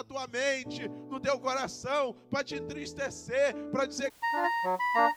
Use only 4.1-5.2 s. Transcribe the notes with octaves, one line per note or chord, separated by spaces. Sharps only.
A#5
D4 F4
A#5
F#3
B5
A#3 D4 A#5